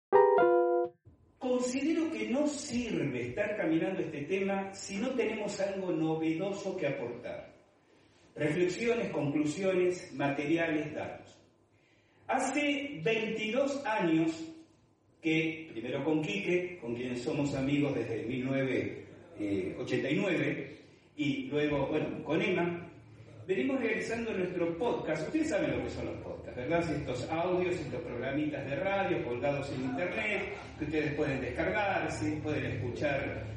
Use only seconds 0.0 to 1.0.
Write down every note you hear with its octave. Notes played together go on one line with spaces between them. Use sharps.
G4 G#4 B4 A#5
F4 B4 F5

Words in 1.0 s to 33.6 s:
considero que no sirve estar caminando este tema si no tenemos algo novedoso que aportar. Reflexiones, conclusiones, materiales, datos. Hace 22 años que, primero con Quique, con quien somos amigos desde 1989, y luego, bueno, con Emma, venimos realizando nuestro podcast. Ustedes saben lo que son los podcasts, ¿verdad? Estos audios, estos programitas de radio colgados en internet, que ustedes pueden descargarse, pueden escuchar